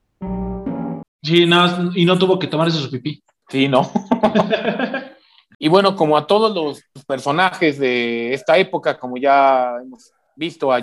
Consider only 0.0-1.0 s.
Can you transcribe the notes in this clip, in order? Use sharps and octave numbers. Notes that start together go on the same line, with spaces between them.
A#1 F#3 G3
G2 E3 F3 A#3 C#4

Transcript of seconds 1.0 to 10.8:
sí, no, y no tuvo que tomarse su pipí. Sí, no. y bueno, como a todos los personajes de esta época, como ya hemos visto a